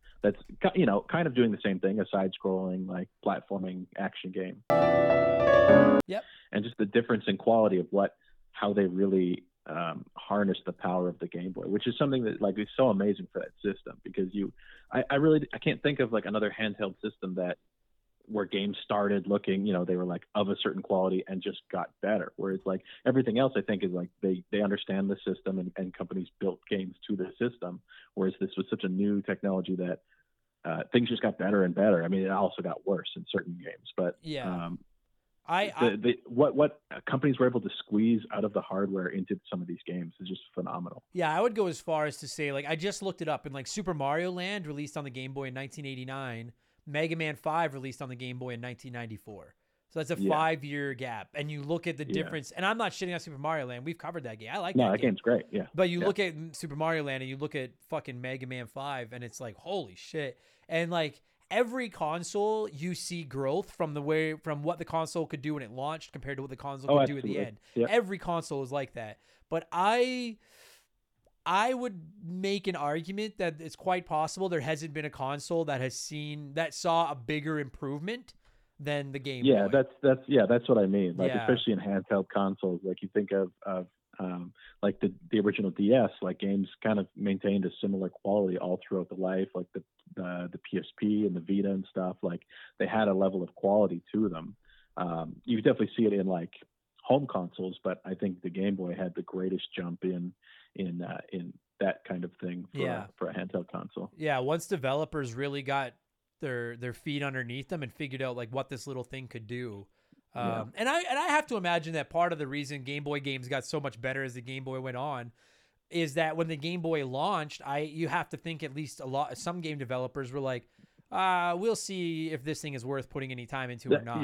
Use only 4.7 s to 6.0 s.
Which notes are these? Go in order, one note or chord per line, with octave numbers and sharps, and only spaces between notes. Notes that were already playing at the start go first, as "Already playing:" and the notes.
Already playing: C#3 E3 B3 D5 E5 F#5 G#5
D5
E5
D5
C#5
D5
C#3 G#3 B3 D4 C#5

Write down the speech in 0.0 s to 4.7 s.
That's you know kind of doing the same thing, a side-scrolling like platforming action game.